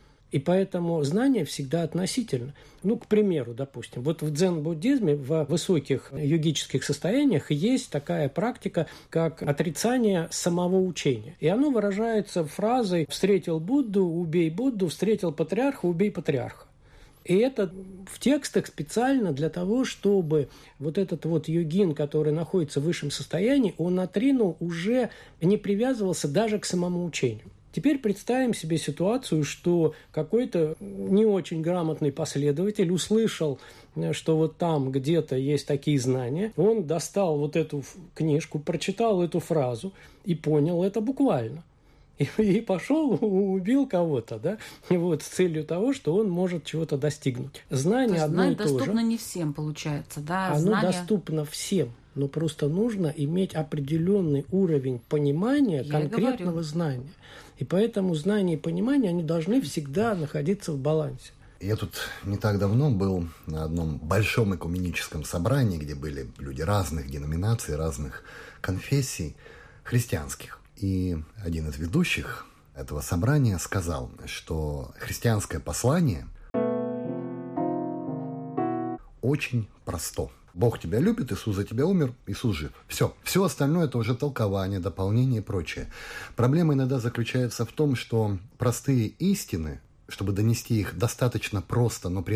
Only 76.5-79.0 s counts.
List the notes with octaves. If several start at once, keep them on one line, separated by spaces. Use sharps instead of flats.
B2 A3 B3
C3 F3
C3 F3 D#4 F4
C3 D#3
B2 E4 F#4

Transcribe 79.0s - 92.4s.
очень просто. Бог тебя любит, Иисус за тебя умер, Иисус жив. Все. Все остальное это уже толкование, дополнение и прочее. Проблема иногда заключается в том, что простые истины, чтобы донести их достаточно просто, но при